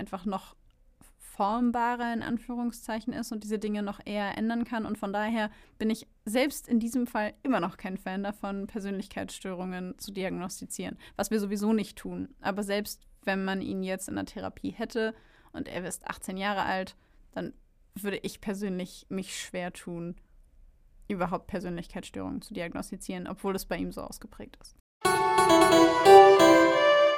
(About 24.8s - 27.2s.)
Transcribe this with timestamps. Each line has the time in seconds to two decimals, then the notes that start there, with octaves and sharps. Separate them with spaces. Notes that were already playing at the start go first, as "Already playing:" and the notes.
25.05 F#4 A4
25.38 F#4
25.50 E4
25.61 F#4
25.72 E4 B4
26.06 G4 D5
26.39 E4 C5
26.73 D5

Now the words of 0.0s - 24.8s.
einfach noch formbarer in Anführungszeichen ist und diese Dinge noch eher ändern kann. Und von daher bin ich selbst in diesem Fall immer noch kein Fan davon, Persönlichkeitsstörungen zu diagnostizieren, was wir sowieso nicht tun. Aber selbst wenn man ihn jetzt in der Therapie hätte und er ist 18 Jahre alt, dann würde ich persönlich mich schwer tun, überhaupt Persönlichkeitsstörungen zu diagnostizieren, obwohl es bei ihm so ausgeprägt ist.